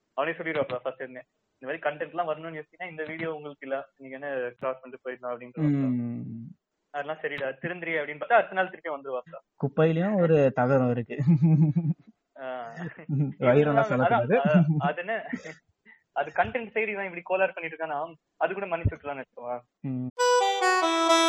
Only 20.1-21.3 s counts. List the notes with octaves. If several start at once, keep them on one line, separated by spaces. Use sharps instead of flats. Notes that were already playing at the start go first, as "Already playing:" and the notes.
B4
G4
F#4
E4
E4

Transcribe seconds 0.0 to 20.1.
அவனே சொல்லிடுவாப்ல ஃபர்ஸ்ட் இருந்தே இந்த மாதிரி கண்டென்ட் எல்லாம் வரணும்னு யோசிச்சீங்கன்னா இந்த வீடியோ உங்களுக்கு இல்ல நீங்க என்ன கிராஸ் பண்ணிட்டு போயிடலாம் அப்படின்னு அதெல்லாம் சரிடா திருந்திரி அப்படின்னு பார்த்தா அடுத்த நாள் திருப்பி வந்துருவாப்ல. குப்பையிலயும் ஒரு தகரம் இருக்கு. அது என்ன அது கண்டென்ட் சைடு இவன் இப்படி கோலார் பண்ணிட்டு இருக்கானா? அது கூட மன்னிச்சு விட்டுலாம்னு வச்சுக்கோவா